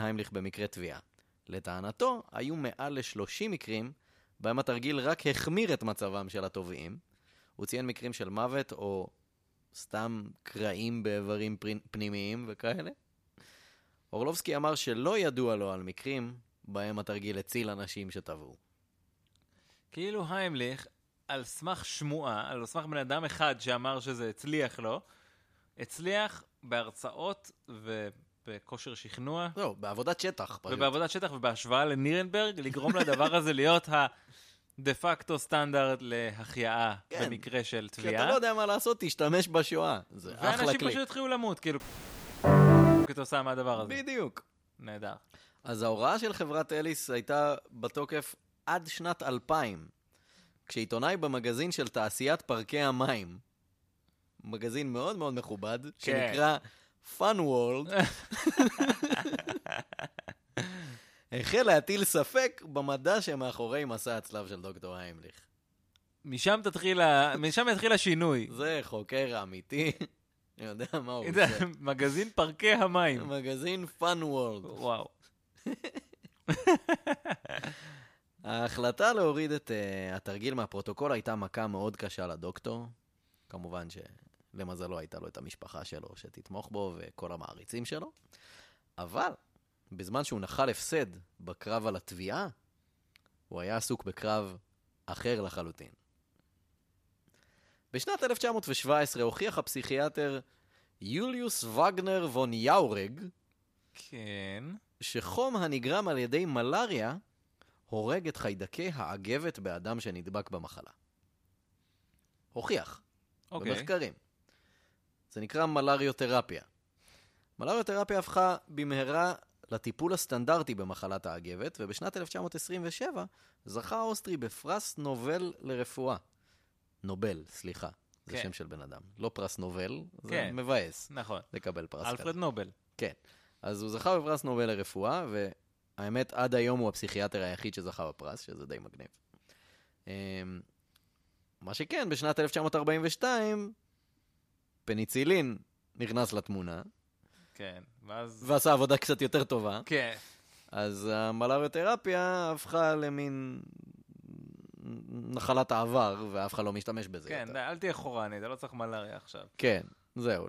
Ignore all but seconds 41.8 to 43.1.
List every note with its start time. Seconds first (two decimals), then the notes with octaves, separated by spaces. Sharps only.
42.44 G2 D3 G3 D4
42.68 E4
42.84 E4